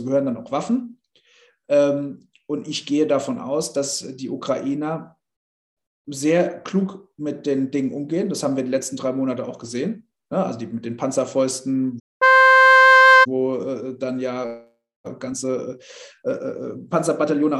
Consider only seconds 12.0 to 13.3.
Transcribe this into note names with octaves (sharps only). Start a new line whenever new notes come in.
C5